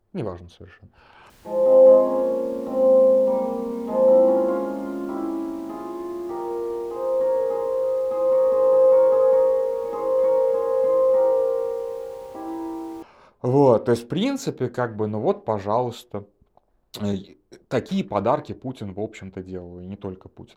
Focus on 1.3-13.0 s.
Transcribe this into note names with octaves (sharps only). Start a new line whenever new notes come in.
F3 G#3
G#3 C4
G#3 C4
A#3 C#4
G#3 C4
G3 A#3
F3 G#3
C4 E4
C#4 F4
C#4 F4
E4 G4
F4 G#4
G4 A#4
G#4 C5
A#4 C#5
G#4 C5
G#4 C5
A#4 C#5
G#4 C5
G#4 C5
A#4 C#5
G#4 C5
A#4 C#5
C#5
G#4 C5
A#4 C#5
G#4 C5
G#4 C5
G4 A#4
E4 G4